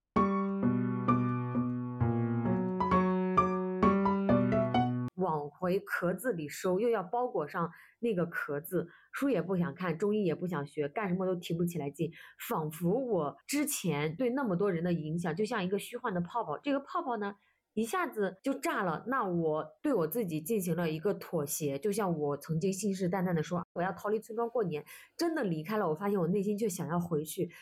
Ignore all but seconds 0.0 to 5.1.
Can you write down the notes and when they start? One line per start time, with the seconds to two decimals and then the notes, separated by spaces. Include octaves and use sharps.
0.16 G3 C#6
0.63 B2
1.08 B2 D6
1.55 B2
2.00 A#2
2.45 F#3
2.80 B5
2.91 F#3 C#6
3.37 F#3 D6
3.83 G3 C#6
4.05 B5
4.29 B2 D5
4.52 E5
4.74 B2 F#5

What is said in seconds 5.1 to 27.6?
往回壳子里收，又要包裹上那个壳子，书也不想看，中医也不想学，干什么都提不起来劲，仿佛我之前对那么多人的影响，就像一个虚幻的泡泡，这个泡泡呢，一下子就炸了。那我对我自己进行了一个妥协，就像我曾经信誓旦旦的说，我要逃离村庄过年，真的离开了，我发现我内心却想要回去。